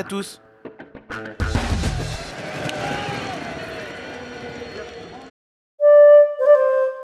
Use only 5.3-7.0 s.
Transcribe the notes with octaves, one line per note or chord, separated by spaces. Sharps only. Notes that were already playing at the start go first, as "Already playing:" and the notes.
D5
C5
D5
C5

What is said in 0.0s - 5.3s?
tous.